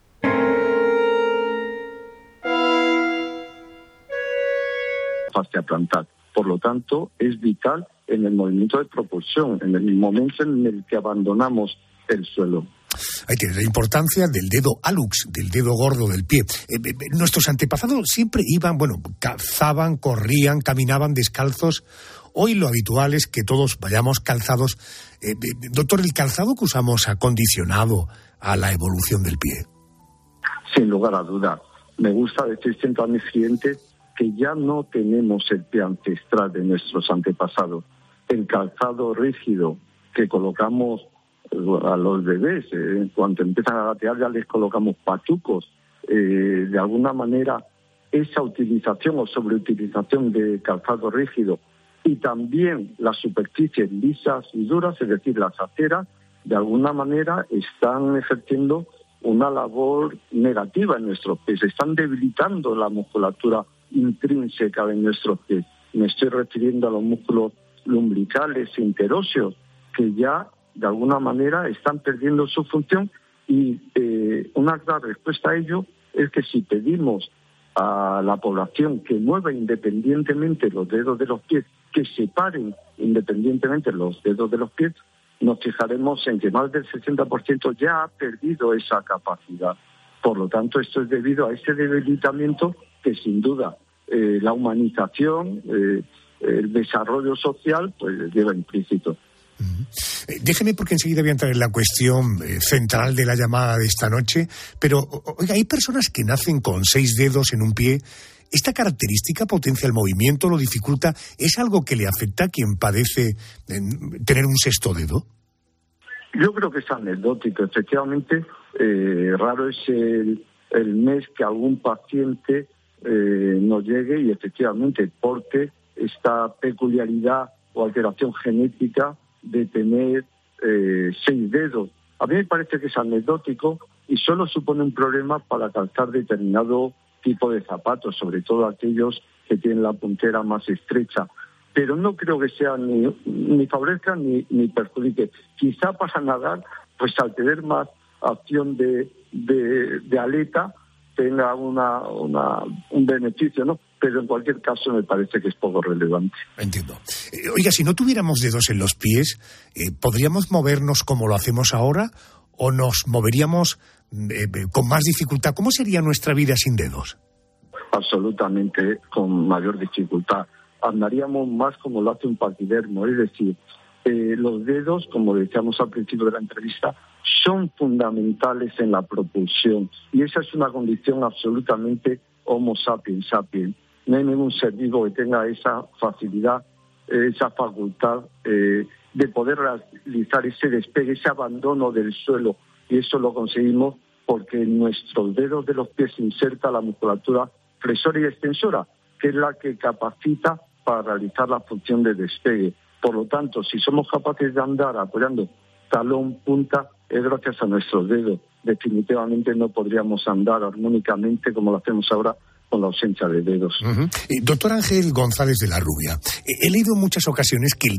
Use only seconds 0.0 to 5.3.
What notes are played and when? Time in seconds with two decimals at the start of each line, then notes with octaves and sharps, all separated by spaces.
0.24 A3 C4 C#4 A#4
2.45 B3 E4 F5
4.11 B4 C#5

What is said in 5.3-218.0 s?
fascia plantar. Por lo tanto, es vital en el movimiento de propulsión, en el momento en el que abandonamos el suelo. Ahí tienes la importancia del dedo alux, del dedo gordo del pie. Eh, eh, eh, nuestros antepasados siempre iban, bueno, calzaban, corrían, caminaban descalzos. Hoy lo habitual es que todos vayamos calzados. Eh, doctor, ¿el calzado que usamos ha condicionado a la evolución del pie? Sin lugar a dudas. Me gusta decir siempre a mis clientes que ya no tenemos el pie ancestral de nuestros antepasados. El calzado rígido que colocamos eh, a los bebés, eh, cuando empiezan a gatear ya les colocamos patucos. Eh, de alguna manera, esa utilización o sobreutilización de calzado rígido y también las superficies lisas y duras, es decir, las aceras, de alguna manera están ejerciendo una labor negativa en nuestros pies, están debilitando la musculatura intrínseca de nuestros pies. Me estoy refiriendo a los músculos lumbricales interóseos, que ya de alguna manera están perdiendo su función y eh, una clara respuesta a ello es que si pedimos a la población que mueva independientemente los dedos de los pies, que separen independientemente los dedos de los pies, nos fijaremos en que más del 60% ya ha perdido esa capacidad. Por lo tanto, esto es debido a ese debilitamiento que sin duda eh, la humanización, eh, el desarrollo social, pues lleva implícito. Eh, Déjeme porque enseguida voy a entrar en la cuestión eh, central de la llamada de esta noche, pero oiga, hay personas que nacen con seis dedos en un pie. ¿Esta característica potencia el movimiento, lo dificulta? ¿Es algo que le afecta a quien padece eh, tener un sexto dedo? Yo creo que es anecdótico. Efectivamente, eh, raro es el, el mes que algún paciente nos llegue y efectivamente porte esta peculiaridad o alteración genética de tener eh, seis dedos. A mí me parece que es anecdótico y solo supone un problema para calzar determinado tipo de zapatos, sobre todo aquellos que tienen la puntera más estrecha pero no creo que sea ni, favorezca ni, perjudique. Quizá para nadar, pues al tener más acción de, de, de aleta, tenga un beneficio, ¿no? Pero en cualquier caso me parece que es poco relevante. Entiendo. Eh, Oiga, si no tuviéramos dedos en los pies, eh, ¿podríamos movernos como lo hacemos ahora o nos moveríamos mm, eh, con más dificultad? ¿Cómo sería nuestra vida sin dedos? absolutamente con mayor dificultad. Andaríamos más como lo hace un paquidermo, es decir, los dedos, como decíamos al principio de la entrevista, son fundamentales en la propulsión y esa es una condición absolutamente homo sapiens sapiens. No hay ningún ser vivo que tenga esa facilidad, esa facultad eh, de poder realizar ese despegue, ese abandono del suelo y eso lo conseguimos porque nuestros dedos de los pies se inserta la musculatura flexora y extensora, que es la que capacita para realizar la función de despegue. Por lo tanto, si somos capaces de andar apoyando talón, punta, es gracias a nuestros dedos. Definitivamente no podríamos andar armónicamente como lo hacemos ahora con la ausencia de dedos. Eh, doctor Ángel González de la Rubia, eh, he leído en muchas ocasiones que el